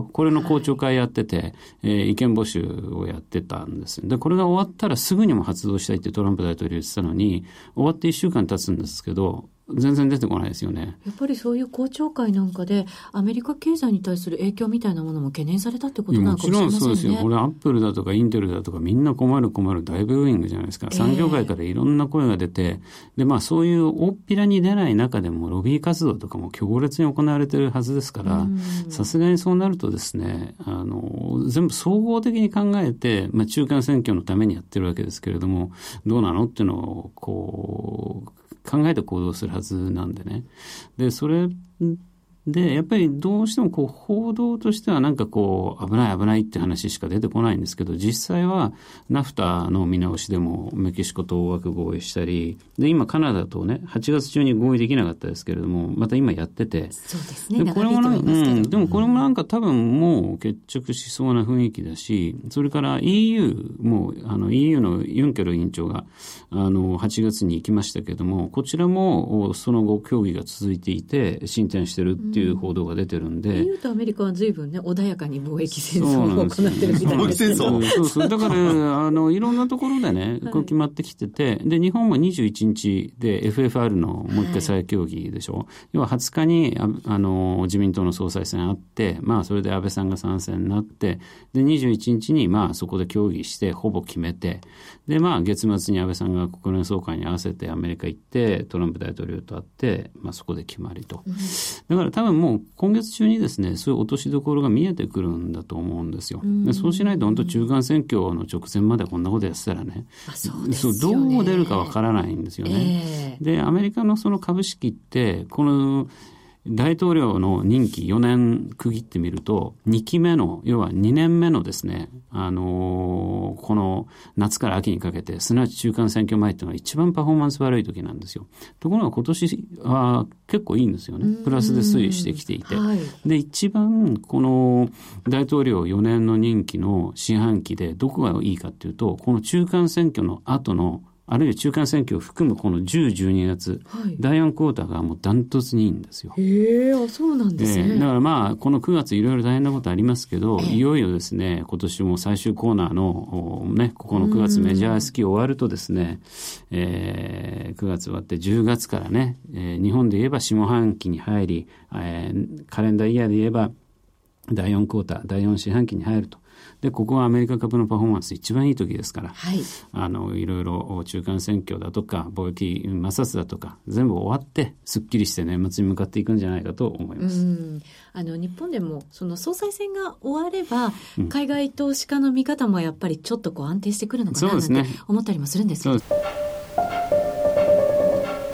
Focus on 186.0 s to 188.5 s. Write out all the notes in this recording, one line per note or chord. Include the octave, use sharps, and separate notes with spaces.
D5
F5
D5
D5
D5
D5
C#5
D5
D5
C#5